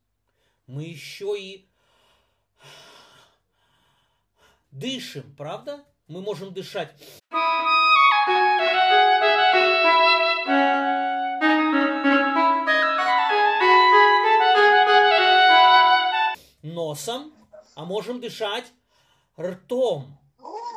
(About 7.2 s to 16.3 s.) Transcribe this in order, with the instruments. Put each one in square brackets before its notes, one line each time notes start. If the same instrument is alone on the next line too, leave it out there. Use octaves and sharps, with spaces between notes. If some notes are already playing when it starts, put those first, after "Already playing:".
[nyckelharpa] E4 [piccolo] D#6
[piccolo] D#6
C#6
G#5
[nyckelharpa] F#4 [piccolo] G#5
[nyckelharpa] F#4 [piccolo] E5
[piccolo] F#5
[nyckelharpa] G#4
[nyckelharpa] G#4 [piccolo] E5
[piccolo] F#5
[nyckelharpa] F#4 [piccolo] E5
[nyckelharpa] E4
[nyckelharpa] C#4 [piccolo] F#5
[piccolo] F#5
[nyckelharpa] D#4 [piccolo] G#5
[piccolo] D#6
[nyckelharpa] C#4 [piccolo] E6
[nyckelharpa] C#4
E4
[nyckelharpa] D#5 [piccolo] G#6
[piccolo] E6
[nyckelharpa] F#5 [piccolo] C#6
[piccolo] B5
A5
[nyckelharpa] G#4 [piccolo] G#5
[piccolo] A5
[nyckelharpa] F#4 [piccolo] B5
[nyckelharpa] G#4
[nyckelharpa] A4 [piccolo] A5
[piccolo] F#5
[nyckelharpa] G#4
[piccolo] F#5
[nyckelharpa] G#4 [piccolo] F#5
[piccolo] F#5
E5
[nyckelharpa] F#4 [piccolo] F#5
[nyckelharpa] E4
[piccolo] A5